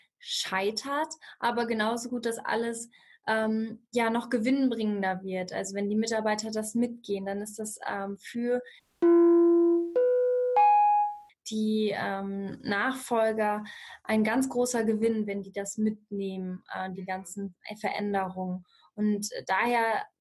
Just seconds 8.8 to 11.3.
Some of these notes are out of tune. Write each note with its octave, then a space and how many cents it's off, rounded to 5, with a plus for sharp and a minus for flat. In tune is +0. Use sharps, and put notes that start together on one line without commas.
F4 -40
B4 +15
G#5 +0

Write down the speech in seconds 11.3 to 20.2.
die ähm, Nachfolger ein ganz großer Gewinn, wenn die das mitnehmen, äh, die ganzen Veränderungen. Und daher